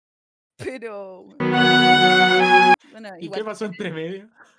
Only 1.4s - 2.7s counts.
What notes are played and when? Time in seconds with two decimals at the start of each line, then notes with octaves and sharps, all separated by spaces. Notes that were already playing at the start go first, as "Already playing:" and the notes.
Already playing: D#3 F#3 B3
1.56 F#5
1.98 F#3 B3
2.41 G#5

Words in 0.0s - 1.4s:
Pero